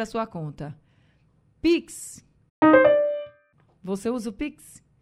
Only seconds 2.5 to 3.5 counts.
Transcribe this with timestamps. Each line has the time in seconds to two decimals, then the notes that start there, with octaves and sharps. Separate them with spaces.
2.62 D#4
2.73 C5
2.84 D5